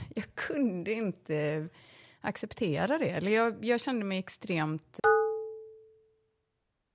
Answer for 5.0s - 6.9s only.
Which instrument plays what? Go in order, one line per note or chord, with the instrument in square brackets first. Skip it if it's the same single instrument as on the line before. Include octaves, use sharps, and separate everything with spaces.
[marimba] A4 G#5 D#6 F#6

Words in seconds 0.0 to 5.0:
jag kunde inte acceptera det. Eller jag, jag kände mig extremt...